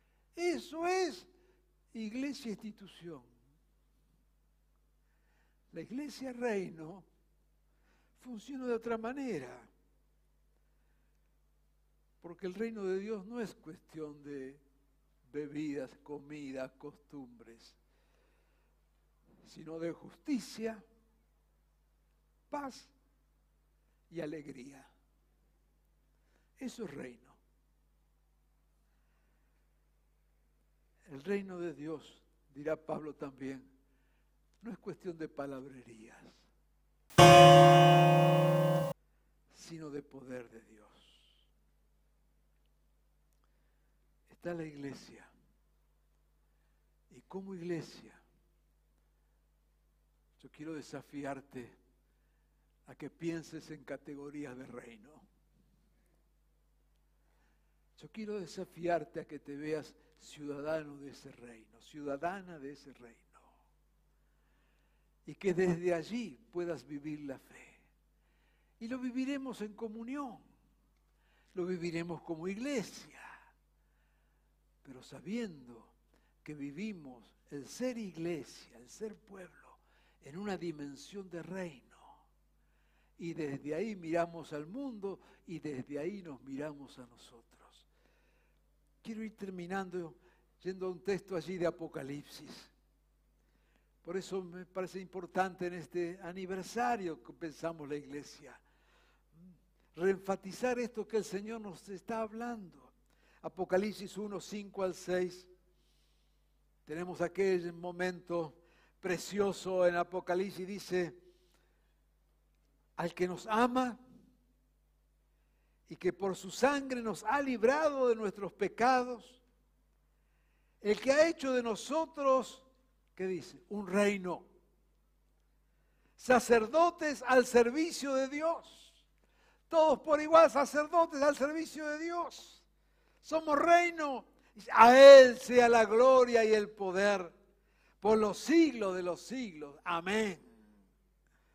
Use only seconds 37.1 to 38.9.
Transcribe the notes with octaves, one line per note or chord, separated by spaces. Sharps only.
D#3 F3 C#4